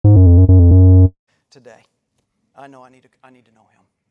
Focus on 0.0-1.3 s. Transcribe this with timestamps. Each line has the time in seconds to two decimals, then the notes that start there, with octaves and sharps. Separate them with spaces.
0.04 G#2
0.16 F#2
0.26 F2
0.38 F#2
0.49 F#2
0.59 F2
0.71 F#2